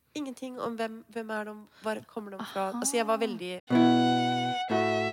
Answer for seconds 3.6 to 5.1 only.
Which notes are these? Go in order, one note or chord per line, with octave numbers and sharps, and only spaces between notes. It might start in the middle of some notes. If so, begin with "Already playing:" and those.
B2 B3 E4 F#5
A2 A3 F#4 E5